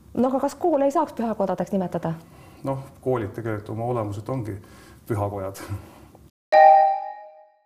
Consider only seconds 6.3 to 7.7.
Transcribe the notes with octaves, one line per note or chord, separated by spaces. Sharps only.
D#5 G5 G#5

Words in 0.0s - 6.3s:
no aga kas koole ei saaks pühakodadeks nimetada? noh, koolid tegelikult oma olemuselt ongi pühakojad.